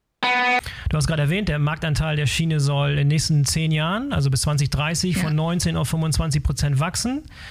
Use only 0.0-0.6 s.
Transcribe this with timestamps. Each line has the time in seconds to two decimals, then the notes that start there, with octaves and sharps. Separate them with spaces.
0.24 B3